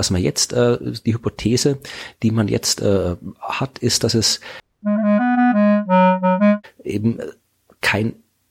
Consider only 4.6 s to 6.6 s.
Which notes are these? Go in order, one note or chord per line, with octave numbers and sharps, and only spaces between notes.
G#3
A3
G#3
B3
B3
G#3
F#3
F#3
G#3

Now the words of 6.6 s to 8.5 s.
eben kein